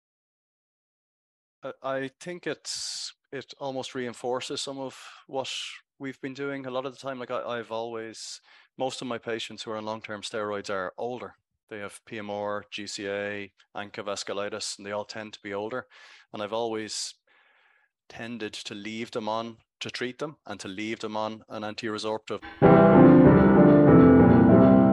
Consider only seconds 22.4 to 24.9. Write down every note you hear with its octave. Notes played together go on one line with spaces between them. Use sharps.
C3 E3 G3 C4 E4
D3 F3 C4
C2 C3 G3
D3 F3 A3 D4
F2 C3 E3 A3
C2 A#2 G3
C3 G3 C4 E4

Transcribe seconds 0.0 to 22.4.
I think it's it almost reinforces some of what we've been doing a lot of the time. Like I, have always, most of my patients who are on long-term steroids are older. They have PMR, GCA, ANCA vasculitis, and they all tend to be older. And I've always tended to leave them on to treat them and to leave them on an anti-resorptive